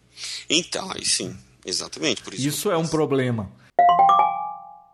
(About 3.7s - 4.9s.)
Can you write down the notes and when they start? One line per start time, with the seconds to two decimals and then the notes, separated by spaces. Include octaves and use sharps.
3.79 F5
3.89 C6
3.99 G5
4.09 D6
4.19 G#5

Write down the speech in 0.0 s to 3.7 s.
Então, aí sim, exatamente. Por isso, Isso é um problema.